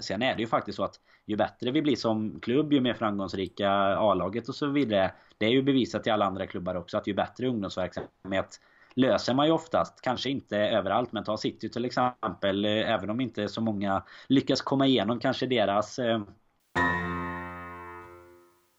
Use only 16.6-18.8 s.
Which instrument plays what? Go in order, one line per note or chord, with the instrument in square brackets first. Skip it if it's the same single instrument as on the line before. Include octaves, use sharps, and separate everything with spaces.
[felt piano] F2 B5 A6 A#6